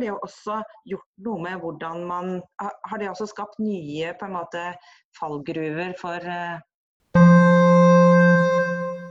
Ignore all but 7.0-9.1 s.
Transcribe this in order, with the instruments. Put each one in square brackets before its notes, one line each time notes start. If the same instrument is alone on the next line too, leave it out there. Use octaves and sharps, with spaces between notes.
[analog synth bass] F3 [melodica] C5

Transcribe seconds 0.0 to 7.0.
det også gjort noe med hvordan man Har det også skapt nye på en måte fallgruver for, eh,